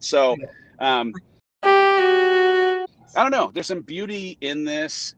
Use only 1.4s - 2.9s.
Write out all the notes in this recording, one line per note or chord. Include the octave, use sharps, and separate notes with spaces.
G4
F#4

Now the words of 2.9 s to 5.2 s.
I don't know. There's some beauty in this.